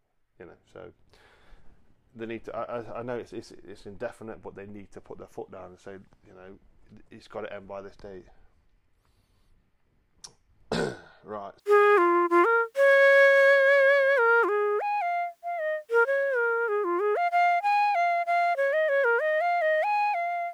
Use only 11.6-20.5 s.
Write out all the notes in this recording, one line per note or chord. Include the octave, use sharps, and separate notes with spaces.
G#4
F4
F4
A#4
C#5
A#4
F4
G#4
G#5
F5
F5
D#5
A#4
C#5
A#4
G#4
F4
G#4
F5
F5
G#5
F5
F5
C#5
D#5
C#5
A#4
D#5
F5
D#5
G#5
F5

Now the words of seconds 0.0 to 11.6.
You know, so they need to. I, I know it's, it's, it's indefinite, but they need to put their foot down and say, you know, it's got to end by this date. right.